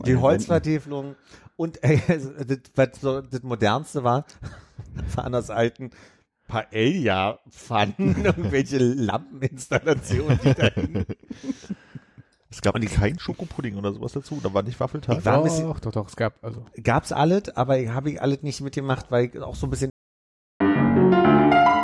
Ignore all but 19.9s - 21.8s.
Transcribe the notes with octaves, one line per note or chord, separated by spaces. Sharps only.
G2
F#1
F#3
F4
D2
D3
F5
B5